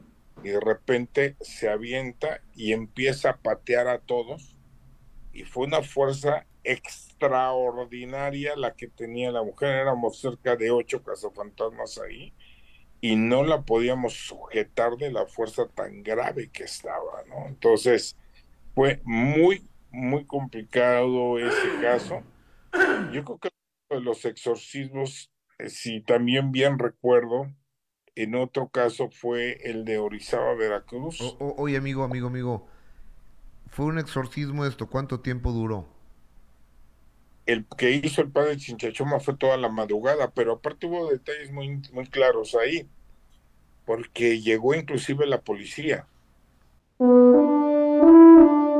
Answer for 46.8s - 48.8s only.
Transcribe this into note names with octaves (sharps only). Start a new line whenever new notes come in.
B3
D4
E4
D4